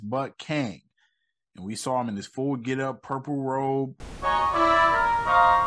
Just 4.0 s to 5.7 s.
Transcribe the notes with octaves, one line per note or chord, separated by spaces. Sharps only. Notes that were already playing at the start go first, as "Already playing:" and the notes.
F#4 C#5 D#5 G#5 A#5 C#6
E4 D5
A#4
C5 D#5 F5 A#5 C#6